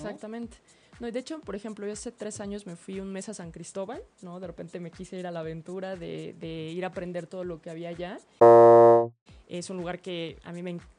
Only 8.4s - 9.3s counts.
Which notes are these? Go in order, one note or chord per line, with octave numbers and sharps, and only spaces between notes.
A#2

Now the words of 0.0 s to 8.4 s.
Exactamente. No, y de hecho, por ejemplo, yo hace tres años me fui un mes a San Cristóbal, ¿no? De repente me quise ir a la aventura de, de ir a aprender todo lo que había allá.